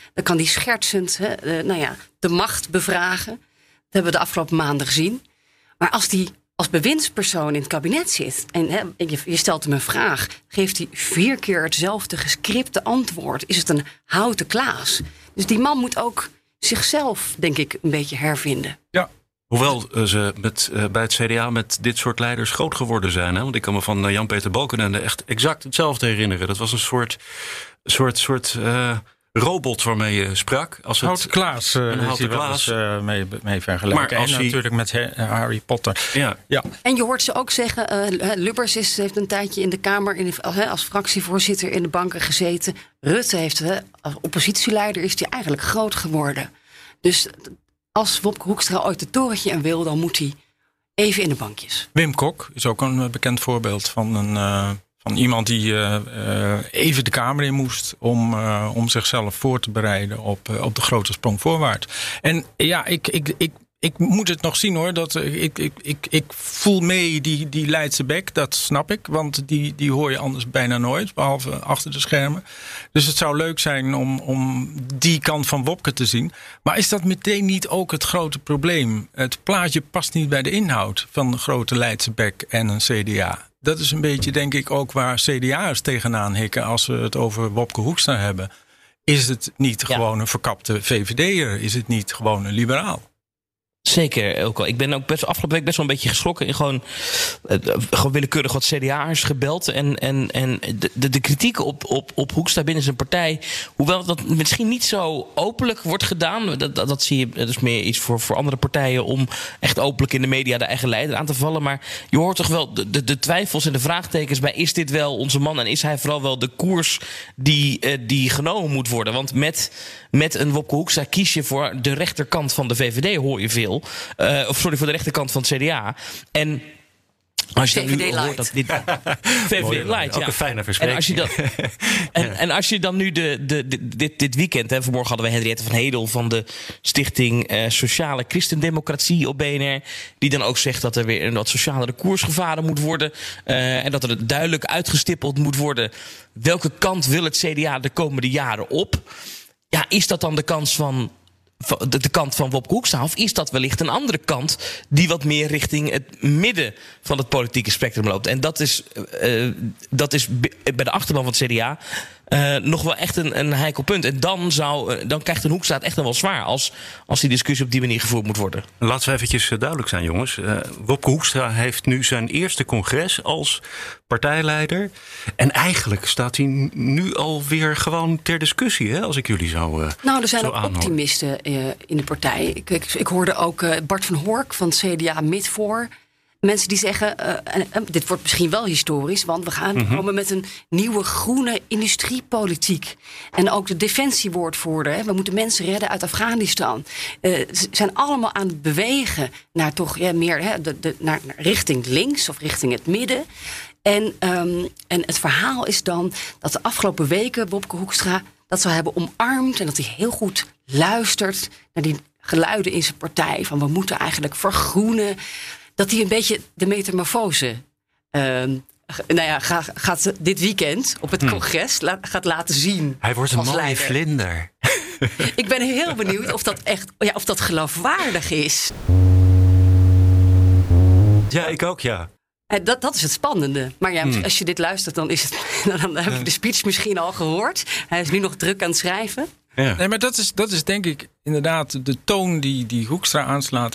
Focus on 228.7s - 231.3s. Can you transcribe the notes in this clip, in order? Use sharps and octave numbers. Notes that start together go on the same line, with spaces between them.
F2
F#2
F2
F#2
G#2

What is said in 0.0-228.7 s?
Dan kan hij schertsend hè, eh, nou ja, de macht bevragen. Dat hebben we de afgelopen maanden gezien. Maar als hij als bewindspersoon in het kabinet zit. En hè, je, je stelt hem een vraag. Geeft hij vier keer hetzelfde gescripte antwoord. Is het een houten klaas. Dus die man moet ook zichzelf, denk ik, een beetje hervinden. Ja, Hoewel eh, ze met, eh, bij het CDA met dit soort leiders groot geworden zijn. Hè? Want ik kan me van eh, Jan-Peter Balkenende echt exact hetzelfde herinneren. Dat was een soort, soort, soort robot waarmee je sprak. Als het, Houten Klaas eh, Een is houten Klaas. eens eh, mee, mee vergelijken. Maar als en hij- natuurlijk met Harry Potter. Ja, Ja, En je hoort ze ook zeggen, eh, Lubbers is, heeft een tijdje in de Kamer in de- hè, als fractievoorzitter in de banken gezeten. Rutte heeft, hè, als oppositieleider is hij eigenlijk groot geworden. Dus als Wopke Hoekstra ooit het torentje in wil, dan moet hij even in de bankjes. Wim Kok is ook een bekend voorbeeld van, een, eh, van iemand die eh, eh, even de Kamer in moest om, eh, om zichzelf voor te bereiden op, op de grote sprong voorwaarts. En ja, ik, ik, ik, ik moet het nog zien hoor. Dat, ik, ik, ik, ik voel mee die, die Leidse bek, dat snap ik. Want die, die hoor je anders bijna nooit, behalve achter de schermen. Dus het zou leuk zijn om, om die kant van Wopke te zien. Maar is dat meteen niet ook het grote probleem? Het plaatje past niet bij de inhoud van de grote Leidse bek en een CDA. Dat is een beetje, denk ik, ook waar CDA'ers tegenaan hikken als we het over Wopke Hoekstra hebben. Is het niet Ja. gewoon een verkapte VVD'er? Is het niet gewoon een liberaal? Zeker, ook al. Ik ben ook best, afgelopen week best wel een beetje geschrokken. En gewoon, eh, gewoon willekeurig wat CDA'ers gebeld. En, en, en de, de, kritiek op, op, op Hoekstra binnen zijn partij. Hoewel dat misschien niet zo openlijk wordt gedaan. Dat, dat, dat zie je, dat is meer iets voor, voor andere partijen. Om echt openlijk in de media de eigen leider aan te vallen. Maar je hoort toch wel de, de, de twijfels en de vraagtekens bij. Is dit wel onze man? En is hij vooral wel de koers die, eh, die genomen moet worden? Want met, met een Wopke Hoekstra kies je voor de rechterkant van de VVD, hoor je veel. Eh, of sorry, voor de rechterkant van het CDA. En als je dan nu hoort dat dit. VVD Light, ook ja. een fijne En als je dan, verspreking. en, en als je dan nu de, de, de- dit, dit weekend, hè, vanmorgen hadden we Henriette van Hedel van de Stichting eh, Sociale Christendemocratie op BNR. Die dan ook zegt dat er weer een wat socialere koers gevaren moet worden. eh, en dat er duidelijk uitgestippeld moet worden. welke kant wil het CDA de komende jaren op? Ja, is dat dan de kans van. De, kant van Wopke Hoekstra? Of is dat wellicht een andere kant die wat meer richting het midden van het politieke spectrum loopt? En dat is, eh, dat is bi- bij de achterban van het CDA eh, nog wel echt een, een heikel punt. En dan, zou, eh, dan krijgt een Hoekstra het echt nog wel zwaar als, als die discussie op die manier gevoerd moet worden. Laten we eventjes eh, duidelijk zijn, jongens. Eh, Wopke Hoekstra heeft nu zijn eerste congres als partijleider. En eigenlijk staat hij nu alweer gewoon ter discussie, hè, als ik jullie zou. eh, Nou, er zijn ook aanhoren. optimisten eh, in de partij. Ik, ik, ik hoorde ook eh, Bart van Hork van het CDA Midvoor. Mensen die zeggen, uh, dit wordt misschien wel historisch, want we gaan mm komen met een nieuwe groene industriepolitiek. En ook de defensiewoordvoerder, hè, we moeten mensen redden uit Afghanistan. Uh, ze zijn allemaal aan het bewegen naar toch ja, meer hè, de, de, naar, naar richting links of richting het midden. En, um, en het verhaal is dan dat de afgelopen weken Bobke Hoekstra dat zou hebben omarmd en dat hij heel goed luistert naar die geluiden in zijn partij van we moeten eigenlijk vergroenen dat hij een beetje de metamorfose uh, nou ja, gaat, gaat dit weekend op het hmm. congres gaat laten zien. Hij wordt een mooie vlinder. Ik ben heel benieuwd of dat echt ja, of dat geloofwaardig is.